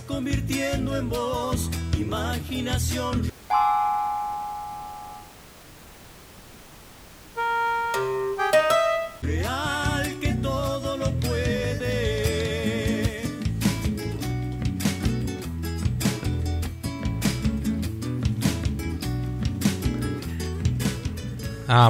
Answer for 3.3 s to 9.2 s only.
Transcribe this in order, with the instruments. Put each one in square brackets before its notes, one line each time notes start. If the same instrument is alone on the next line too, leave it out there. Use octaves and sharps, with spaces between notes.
[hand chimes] F#5 G#5 A5 C6 D6 E6
[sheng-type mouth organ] A#4
[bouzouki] C3
[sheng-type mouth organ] G4 G#4 G5
[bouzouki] D#4 [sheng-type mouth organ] D#5
[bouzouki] E5